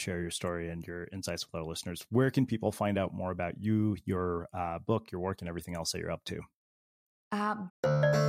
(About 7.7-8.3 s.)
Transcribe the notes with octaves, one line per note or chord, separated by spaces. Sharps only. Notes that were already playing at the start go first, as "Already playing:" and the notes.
D2 C5
D5
D3 A3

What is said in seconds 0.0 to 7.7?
share your story and your insights with our listeners. Where can people find out more about you, your uh, book, your work, and everything else that you're up to? Uh,